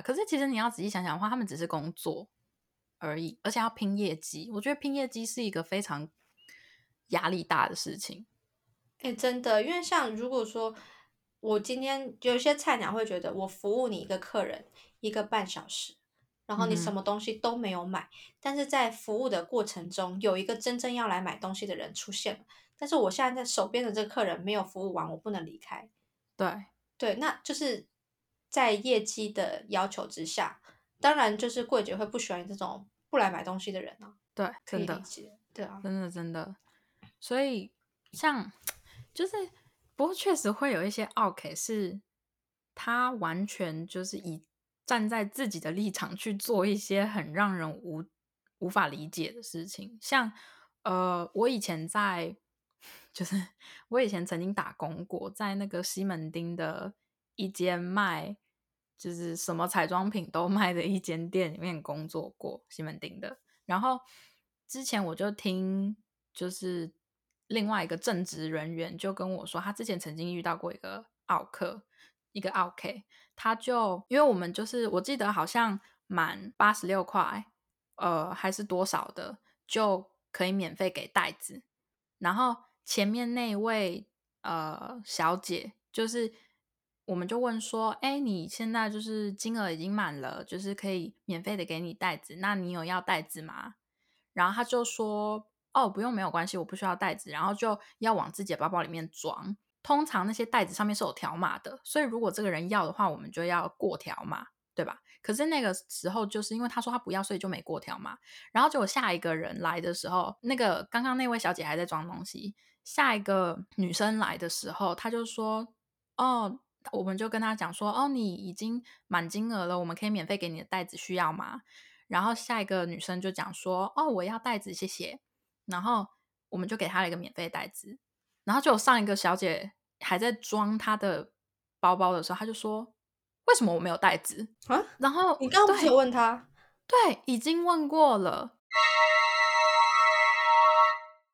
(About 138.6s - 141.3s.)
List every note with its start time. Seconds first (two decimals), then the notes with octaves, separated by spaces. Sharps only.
138.71 D#5 A#5 C#6 E6 B6 C7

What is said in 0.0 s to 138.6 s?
可是其实你要仔细想想的话，他们只是工作而已，而且要拼业绩。我觉得拼业绩是一个非常压力大的事情。哎，真的，因为像如果说我今天有些菜鸟会觉得我服务你一个客人一个半小时。然后你什么东西都没有买，但是在服务的过程中，有一个真正要来买东西的人出现了。但是我现在在手边的这个客人没有服务完，我不能离开。对对，那就是在业绩的要求之下，当然就是柜姐会不喜欢这种不来买东西的人啊。对，真的，对啊，真的真的。所以像就是，不过确实会有一些 OK 是，他完全就是以。站在自己的立场去做一些很让人无无法理解的事情，像呃，我以前在就是我以前曾经打工过，在那个西门町的一间卖就是什么彩妆品都卖的一间店里面工作过，西门町的。然后之前我就听就是另外一个正职人员就跟我说，他之前曾经遇到过一个奥客。一个奥 K 他就因为我们就是我记得好像满八十六块，呃，还是多少的就可以免费给袋子。然后前面那位呃小姐，就是我们就问说，哎，你现在就是金额已经满了，就是可以免费的给你袋子，那你有要袋子吗？然后他就说，哦，不用，没有关系，我不需要袋子。然后就要往自己的包包里面装。通常那些袋子上面是有条码的，所以如果这个人要的话，我们就要过条码，对吧？可是那个时候就是因为他说他不要，所以就没过条码。然后结果下一个人来的时候，那个刚刚那位小姐还在装东西，下一个女生来的时候，她就说：“哦，我们就跟她讲说，哦，你已经满金额了，我们可以免费给你的袋子，需要吗？”然后下一个女生就讲说：“哦，我要袋子，谢谢。”然后我们就给她了一个免费袋子。然后就有上一个小姐还在装她的包包的时候，她就说：“为什么我没有袋子啊？”然后你刚刚不是有问她？对，已经问过了。